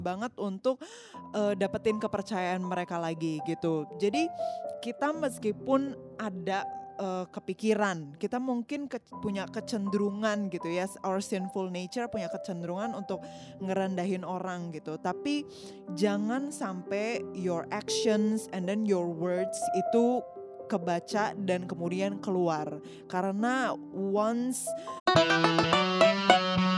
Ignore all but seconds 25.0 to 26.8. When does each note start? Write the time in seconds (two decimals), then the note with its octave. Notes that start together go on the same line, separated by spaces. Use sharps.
25.07 F#4
25.16 E3 E4
25.30 G4
25.44 A4
25.59 A4
25.63 E3
25.73 F#3 D5
26.01 G3 E5
26.30 F#3 F#5
26.58 F#3